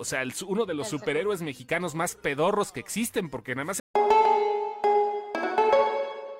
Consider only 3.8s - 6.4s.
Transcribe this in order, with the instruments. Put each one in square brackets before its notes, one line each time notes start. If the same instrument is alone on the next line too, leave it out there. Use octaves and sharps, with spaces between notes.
[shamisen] G#4
A4
G#4
G#4
E4
F#4
A4
C#5